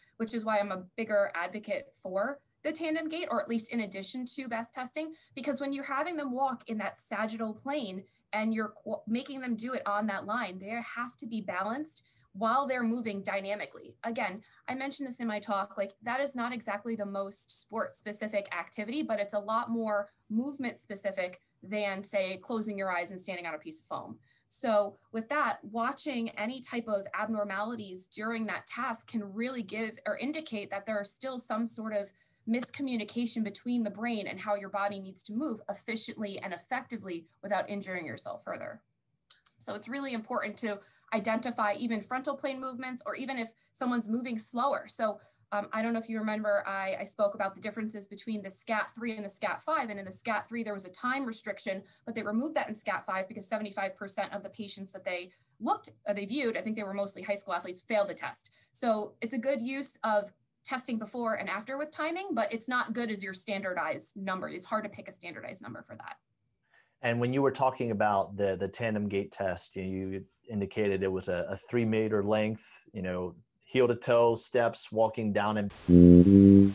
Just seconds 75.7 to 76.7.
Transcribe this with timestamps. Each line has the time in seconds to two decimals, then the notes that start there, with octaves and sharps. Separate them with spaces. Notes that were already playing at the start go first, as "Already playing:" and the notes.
75.89 F2
76.25 G2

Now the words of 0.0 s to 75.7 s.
which is why I'm a bigger advocate for the tandem gait, or at least in addition to BESS testing, because when you're having them walk in that sagittal plane and you're making them do it on that line, they have to be balanced while they're moving dynamically. Again, I mentioned this in my talk, like that is not exactly the most sport specific activity, but it's a lot more movement specific than say closing your eyes and standing on a piece of foam. So with that, watching any type of abnormalities during that task can really give or indicate that there are still some sort of miscommunication between the brain and how your body needs to move efficiently and effectively without injuring yourself further. So it's really important to identify even frontal plane movements or even if someone's moving slower. So um, I don't know if you remember, I, I, spoke about the differences between the SCAT3 and the SCAT5. And in the SCAT3, there was a time restriction, but they removed that in SCAT5 because 75% of the patients that they looked, uh, they viewed, I think they were mostly high school athletes, failed the test. So it's a good use of testing before and after with timing, but it's not good as your standardized number. It's hard to pick a standardized number for that. And when you were talking about the the tandem gait test, you, you indicated it was a, a three meter length, you know, heel to toe steps, walking down and